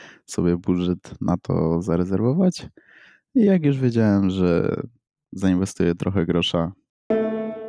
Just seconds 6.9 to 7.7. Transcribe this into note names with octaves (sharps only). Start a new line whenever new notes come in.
A3